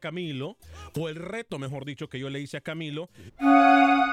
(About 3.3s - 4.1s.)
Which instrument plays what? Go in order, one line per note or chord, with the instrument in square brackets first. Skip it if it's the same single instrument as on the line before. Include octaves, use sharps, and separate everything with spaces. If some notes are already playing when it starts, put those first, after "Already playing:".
[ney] C#4 [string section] F5 F#5 D#6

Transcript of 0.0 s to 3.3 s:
Camilo, o el reto, mejor dicho, que yo le hice a Camilo,